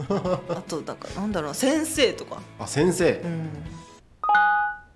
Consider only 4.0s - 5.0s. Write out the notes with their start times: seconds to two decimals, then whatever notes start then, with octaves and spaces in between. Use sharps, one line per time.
4.24 D#6
4.29 G#5
4.35 F#6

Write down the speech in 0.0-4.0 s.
あとなんかなんだろう先生とか、あ先生、うん、